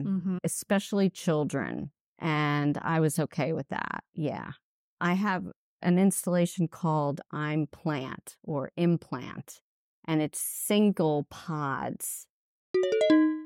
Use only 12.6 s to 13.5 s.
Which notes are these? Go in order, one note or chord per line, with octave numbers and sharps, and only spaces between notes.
F#4
C#5
A4
D#5
D#4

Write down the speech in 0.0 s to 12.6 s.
Mm-hmm. especially children. And I was okay with that. Yeah. I have an installation called I'm Plant or Implant, and it's single pods,